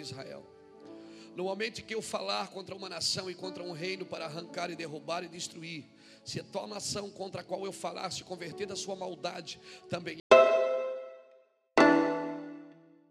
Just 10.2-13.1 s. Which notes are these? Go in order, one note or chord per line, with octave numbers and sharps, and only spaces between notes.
C5 E5
E3 D4